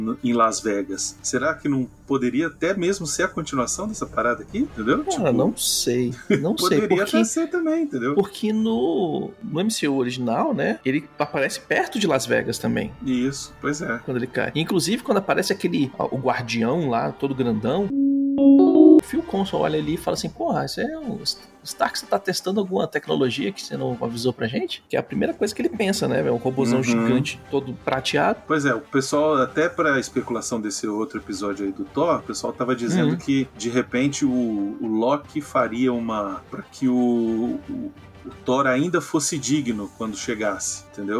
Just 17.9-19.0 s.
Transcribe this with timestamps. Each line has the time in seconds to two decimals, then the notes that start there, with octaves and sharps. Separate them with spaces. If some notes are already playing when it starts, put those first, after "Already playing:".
Already playing: C#4
18.38 C#4
18.59 F#4
18.67 E4
18.75 D#4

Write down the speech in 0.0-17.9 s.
em Las Vegas, será que não poderia até mesmo ser a continuação dessa parada aqui? Entendeu? Cara, não sei. Não sei. Poderia Porque até ser também, entendeu? Porque no, no MCU original, né? Ele aparece perto de Las Vegas também, Isso, pois é. quando ele cai. Inclusive, quando aparece aquele o guardião lá, todo grandão.